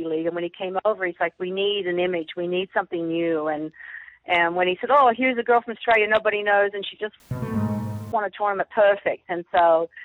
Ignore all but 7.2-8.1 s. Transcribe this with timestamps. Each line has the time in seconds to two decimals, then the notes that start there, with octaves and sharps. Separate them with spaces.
7.31 B2
7.42 A3
7.53 G#2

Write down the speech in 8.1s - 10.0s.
won a tournament, perfect." And so